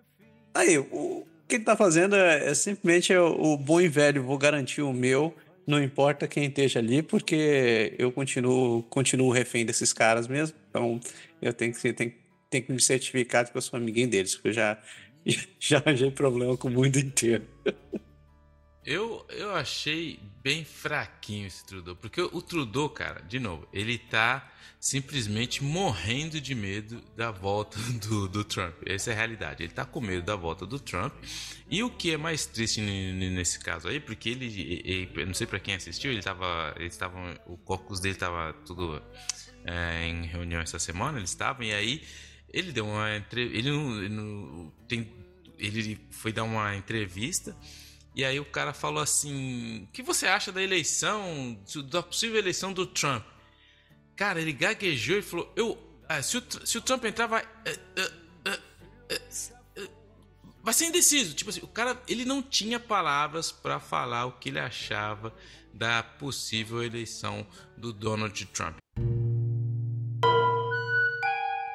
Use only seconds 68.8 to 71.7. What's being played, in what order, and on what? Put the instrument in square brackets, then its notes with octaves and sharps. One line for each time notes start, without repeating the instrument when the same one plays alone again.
[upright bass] A#2 C#3
[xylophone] A#4 [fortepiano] B5
[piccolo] F#6
[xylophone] G5 [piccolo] G#5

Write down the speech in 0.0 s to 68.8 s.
Aí, o que ele está fazendo é, é simplesmente o, o bom e velho, vou garantir o meu, não importa quem esteja ali, porque eu continuo, continuo refém desses caras mesmo. Então eu tenho que, tenho, tenho que me certificar que eu sou amiguinho deles, porque eu já, já arranjei problema com o mundo inteiro. Eu, eu achei bem fraquinho esse Trudeau, porque o Trudeau, cara, de novo, ele tá simplesmente morrendo de medo da volta do, do Trump. Essa é a realidade. Ele tá com medo da volta do Trump. E o que é mais triste nesse caso aí, porque ele, ele não sei para quem assistiu, ele tava, eles estavam, o caucus dele tava tudo é, em reunião essa semana, eles estavam e aí ele deu uma ele ele não tem, ele foi dar uma entrevista e aí o cara falou assim: O que você acha da eleição, da possível eleição do Trump? Cara, ele gaguejou e falou: Eu. Ah, se, o, se o Trump entrar, vai. Uh, uh, vai ser indeciso. Tipo assim, o cara ele não tinha palavras para falar o que ele achava da possível eleição do Donald Trump.